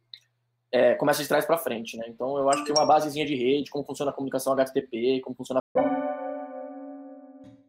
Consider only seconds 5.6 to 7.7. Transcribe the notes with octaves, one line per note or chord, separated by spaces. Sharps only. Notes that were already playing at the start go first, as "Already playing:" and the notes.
C4 C#4 C5 D5 F#5 A5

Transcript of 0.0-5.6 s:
é, começa de trás para frente, né? Então eu acho que uma basezinha de rede, como funciona a comunicação HTTP, como funciona